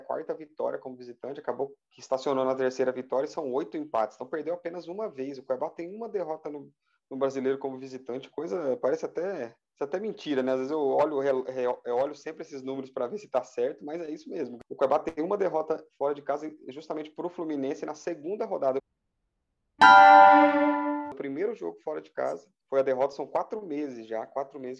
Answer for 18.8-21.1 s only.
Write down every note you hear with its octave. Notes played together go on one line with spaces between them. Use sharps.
D4 G5 A5 B5 F6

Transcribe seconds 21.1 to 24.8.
O primeiro jogo fora de casa foi a derrota, são quatro meses já, quatro meses